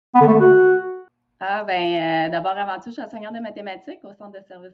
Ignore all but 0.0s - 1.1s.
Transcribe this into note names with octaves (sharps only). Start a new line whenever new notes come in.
B3
D3
A3
D3
F#4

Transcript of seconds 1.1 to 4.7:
Ah ben, euh, d'abord avant tout, je suis enseignante de mathématiques au Centre de service